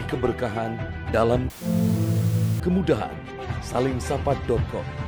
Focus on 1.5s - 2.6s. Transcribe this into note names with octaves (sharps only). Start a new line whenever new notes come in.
A1 G2 F3 A3
E3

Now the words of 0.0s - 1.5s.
keberkahan dalam